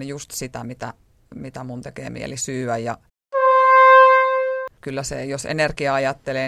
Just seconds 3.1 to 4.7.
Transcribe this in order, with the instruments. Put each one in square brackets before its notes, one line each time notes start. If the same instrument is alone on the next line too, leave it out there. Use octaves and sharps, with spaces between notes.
[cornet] C5